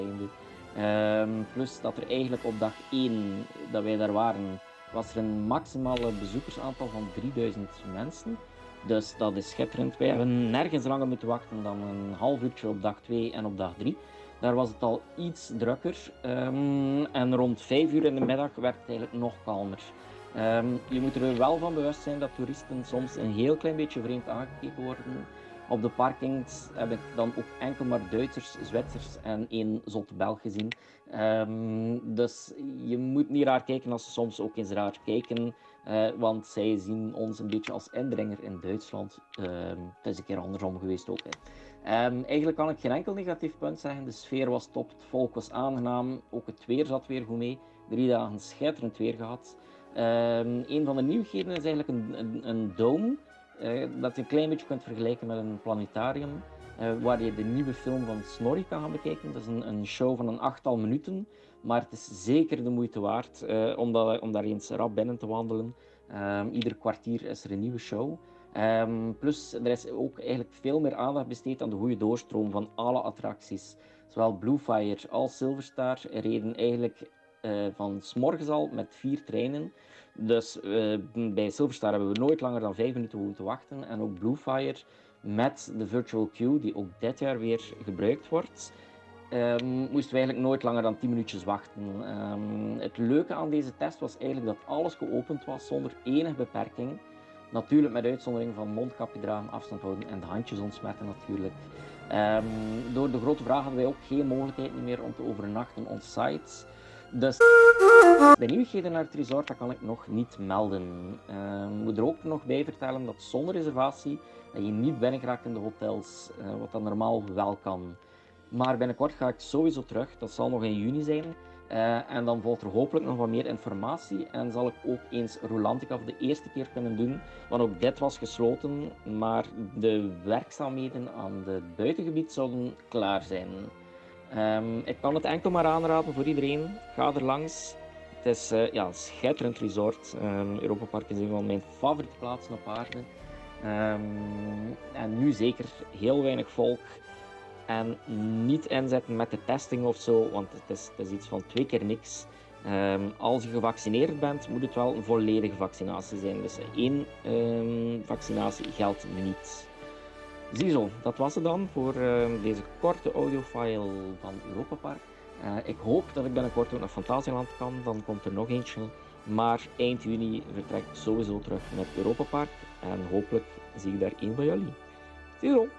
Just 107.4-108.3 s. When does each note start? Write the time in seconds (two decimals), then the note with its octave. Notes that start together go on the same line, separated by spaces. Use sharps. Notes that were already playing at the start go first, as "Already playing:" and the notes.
Already playing: A#4
107.79 G4
107.89 A#4
108.02 F4
108.18 D4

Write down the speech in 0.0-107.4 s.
einde. Ehm, plus dat er eigenlijk op dag 1 dat wij daar waren, was er een maximale bezoekersaantal van 3000 mensen. Dus dat is schitterend. Wij hebben nergens langer moeten wachten dan een half uurtje op dag 2 en op dag 3. Daar was het al iets drukker. Ehm, en rond 5 uur in de middag werd het eigenlijk nog kalmer. Ehm, je moet er wel van bewust zijn dat toeristen soms een heel klein beetje vreemd aangekeken worden. Op de parkings heb ik dan ook enkel maar Duitsers, Zwitsers en één zotte Belg gezien. Ehm, dus je moet niet raar kijken als ze soms ook eens raar kijken, eh, want zij zien ons een beetje als indringer in Duitsland. Ehm, het is een keer andersom geweest ook. Ehm, eigenlijk kan ik geen enkel negatief punt zeggen. De sfeer was top, het volk was aangenaam, ook het weer zat weer goed mee. Drie dagen schitterend weer gehad. Een van de nieuwigheden is eigenlijk een, een, een dome. Eh, dat je een klein beetje kunt vergelijken met een planetarium. eh, waar je de nieuwe film van Snorri kan gaan bekijken. Dat is een, een show van een achttal minuten. Maar het is zeker de moeite waard eh, om, om daar eens rap binnen te wandelen. Ehm, ieder kwartier is er een nieuwe show. Ehm, plus, er is ook eigenlijk veel meer aandacht besteed aan de goede doorstroom van alle attracties. Zowel Bluefire als Silverstar reden eigenlijk eh, van morgens al met vier treinen. Dus eh, bij Silverstar hebben we nooit langer dan vijf minuten moeten wachten. En ook Bluefire met de virtual queue, die ook dit jaar weer gebruikt wordt, ehm, moesten we eigenlijk nooit langer dan 10 minuutjes wachten. Ehm, het leuke aan deze test was eigenlijk dat alles geopend was zonder enige beperking. Natuurlijk met uitzondering van mondkapje dragen, afstand houden en de handjes ontsmetten natuurlijk. Ehm, door de grote vraag hadden wij ook geen mogelijkheid meer om te overnachten on-site. Dus